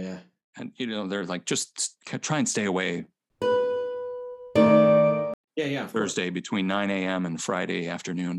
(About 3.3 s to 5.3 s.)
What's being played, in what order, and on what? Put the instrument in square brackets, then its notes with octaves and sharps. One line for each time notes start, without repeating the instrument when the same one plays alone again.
[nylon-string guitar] B4
[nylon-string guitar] D#3 D5 [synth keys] A3 D#4 D7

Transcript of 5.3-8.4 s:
Yeah. Yeah. Thursday between 9 a.m. and Friday afternoon.